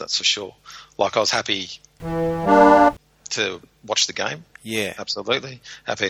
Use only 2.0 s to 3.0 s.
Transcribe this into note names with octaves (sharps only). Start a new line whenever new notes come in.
E3
G3 A#3 D4